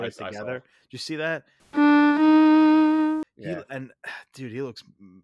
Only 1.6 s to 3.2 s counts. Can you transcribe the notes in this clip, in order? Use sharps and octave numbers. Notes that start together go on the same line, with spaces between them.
D4
D#4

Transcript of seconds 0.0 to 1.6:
it together? Did you see that?